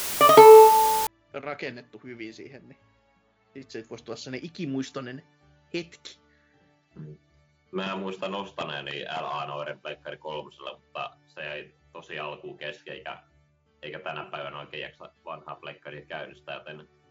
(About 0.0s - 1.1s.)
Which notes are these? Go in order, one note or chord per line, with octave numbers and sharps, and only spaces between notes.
D5
D#5
A4